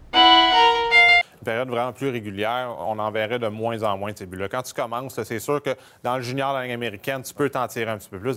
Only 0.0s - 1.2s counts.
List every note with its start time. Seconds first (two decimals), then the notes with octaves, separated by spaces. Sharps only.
0.14 E4 F#5
0.53 A#4
0.91 F5